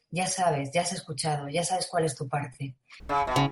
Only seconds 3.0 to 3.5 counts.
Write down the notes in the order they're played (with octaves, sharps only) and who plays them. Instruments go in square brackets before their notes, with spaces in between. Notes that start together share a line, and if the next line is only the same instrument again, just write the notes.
[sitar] C#3
B2
[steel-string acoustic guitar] C#3